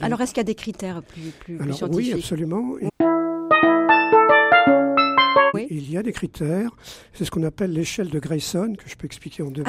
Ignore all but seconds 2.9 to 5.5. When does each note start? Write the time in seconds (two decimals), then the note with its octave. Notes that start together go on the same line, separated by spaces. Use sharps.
3.00 E4
3.51 D#5
3.63 E4
3.89 A5
4.12 A4
4.29 D5
4.52 F5
4.67 C#4
4.97 E6
5.18 C6
5.36 C#5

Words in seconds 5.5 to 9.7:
Il, y a des critères. C'est ce qu'on appelle l'échelle de Grayson, que je peux expliquer en deux mots.